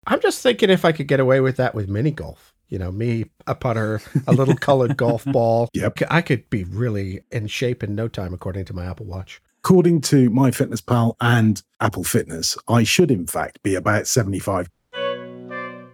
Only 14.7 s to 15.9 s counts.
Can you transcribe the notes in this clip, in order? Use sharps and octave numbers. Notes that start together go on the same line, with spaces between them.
B2 F#3 B4 C#5
C5 D5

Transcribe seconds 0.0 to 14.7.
I'm just thinking if I could get away with that with mini golf. You know, me, a putter, a little colored golf ball. Yep. I could be really in shape in no time, according to my Apple Watch. According to my Fitness Pal and Apple Fitness, I should, in fact, be about 75